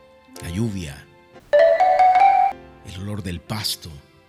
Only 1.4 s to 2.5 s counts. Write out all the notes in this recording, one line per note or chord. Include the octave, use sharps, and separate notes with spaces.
D5
E5
F#5
F#5
F#5
G5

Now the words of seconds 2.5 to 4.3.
el olor del pasto,